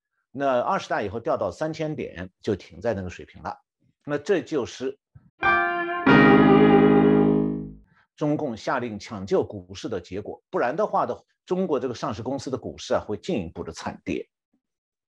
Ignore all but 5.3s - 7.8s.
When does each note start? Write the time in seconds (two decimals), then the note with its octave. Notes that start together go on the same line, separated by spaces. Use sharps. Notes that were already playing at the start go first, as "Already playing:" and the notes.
5.43 F4 G5 D6
6.07 G#1 C#3 G#4 A#4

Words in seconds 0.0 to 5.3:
那二十大以后掉到三千点就停在那个水平了，那这就是